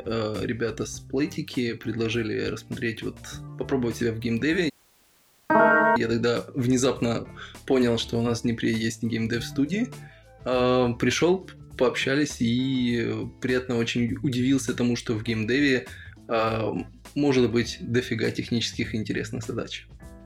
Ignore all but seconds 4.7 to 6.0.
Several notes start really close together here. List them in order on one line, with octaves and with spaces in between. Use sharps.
D#4 A3 A#4